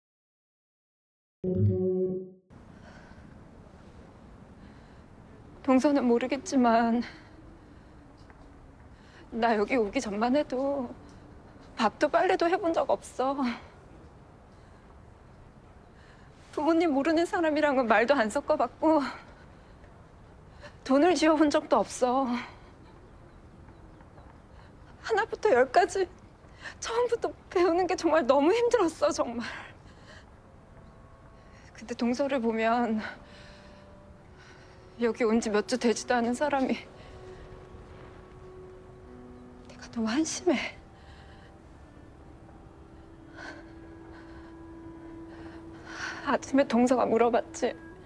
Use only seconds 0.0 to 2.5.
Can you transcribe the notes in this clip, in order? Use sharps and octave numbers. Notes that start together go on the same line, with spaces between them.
F#3
G#2
F#3